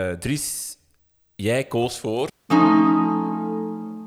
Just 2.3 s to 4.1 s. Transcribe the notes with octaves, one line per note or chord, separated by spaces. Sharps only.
F3 A3 C#4 D#4